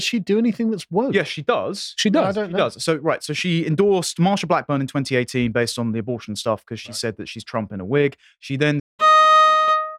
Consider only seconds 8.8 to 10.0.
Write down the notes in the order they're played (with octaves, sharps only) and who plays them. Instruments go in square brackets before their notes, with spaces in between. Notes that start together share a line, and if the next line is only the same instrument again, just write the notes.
[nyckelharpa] D#5